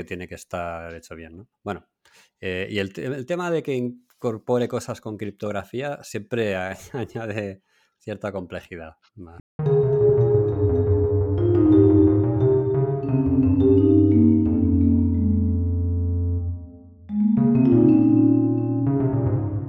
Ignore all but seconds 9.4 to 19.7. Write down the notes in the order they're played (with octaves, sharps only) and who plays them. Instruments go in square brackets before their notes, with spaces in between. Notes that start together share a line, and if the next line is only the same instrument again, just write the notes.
[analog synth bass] D#3
[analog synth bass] C#3 [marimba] G#4
[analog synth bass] C3
[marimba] G#4
[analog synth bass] A#2
C3
[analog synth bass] A#2 [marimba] G#4
[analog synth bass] G#2
[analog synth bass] G2 [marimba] G#4
[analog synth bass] F2
[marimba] G#4
[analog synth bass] G2
G2
G2
[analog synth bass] G#2 [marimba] F4
[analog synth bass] G#2 [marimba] D#4
[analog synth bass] G2
[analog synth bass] G#2 [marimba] G4
[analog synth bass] G2
G#2
A#2
[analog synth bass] C3 [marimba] G4
[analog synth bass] C#3
[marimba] C#4
[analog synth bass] C3 [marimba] C4
[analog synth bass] F2 [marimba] C4
[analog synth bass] G2 [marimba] C#4
[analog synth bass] G2 [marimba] G4
[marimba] D#4
A#3
[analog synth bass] F2 [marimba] C#4
[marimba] A#3
G#3
G#3
A#3
[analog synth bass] C#3 [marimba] A#3
[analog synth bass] C3 [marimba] C4
[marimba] F4
[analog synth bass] A#2 [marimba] D#4
[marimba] C#4
C#4
[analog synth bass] C#3
C3
A#2
G#2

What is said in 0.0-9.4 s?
tiene que estar hecho bien. ¿no? Bueno, eh, y el, tema de que incorpore cosas con criptografía siempre añade cierta complejidad más,